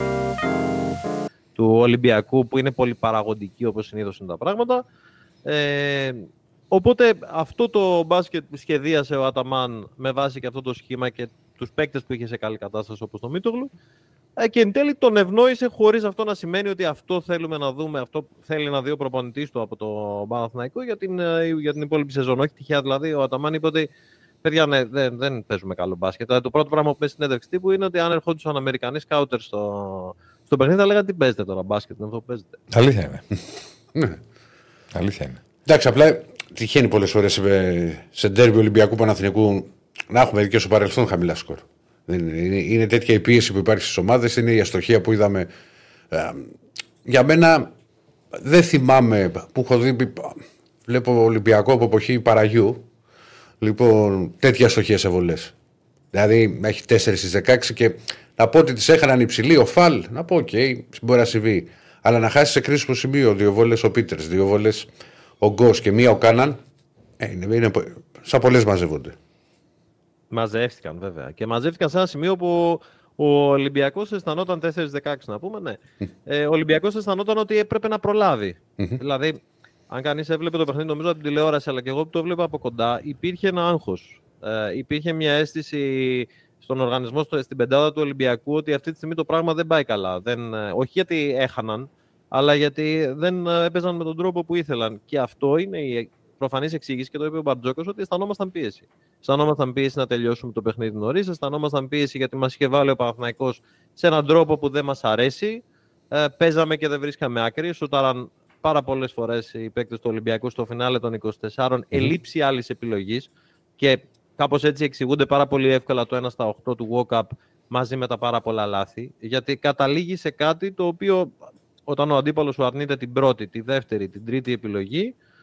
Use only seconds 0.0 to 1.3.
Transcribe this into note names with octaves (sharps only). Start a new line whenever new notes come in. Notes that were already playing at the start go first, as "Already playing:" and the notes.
Already playing: C2 C3 G3 A#3 F5
D#5
F2 C3 D#3 G#3 F5
D3 F3 G#3